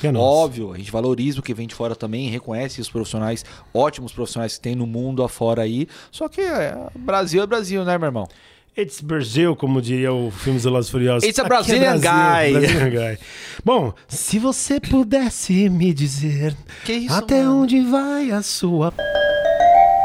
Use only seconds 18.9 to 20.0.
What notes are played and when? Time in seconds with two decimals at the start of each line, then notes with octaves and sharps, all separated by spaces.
18.99 D5
19.15 D5
19.29 D5
19.45 E5
19.60 F5
19.75 G5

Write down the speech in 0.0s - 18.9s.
que é nosso. Óbvio, a gente valoriza o que vem de fora também, reconhece os profissionais, ótimos profissionais que tem no mundo afora aí. Só que é, Brasil é Brasil, né, meu irmão? It's Brazil, como diria o filme dos Velozes e Furiosos. It's a é Brazilian Brasil, guy. Brazilian guy. Bom, se você pudesse me dizer Que isso, até mano? onde vai a sua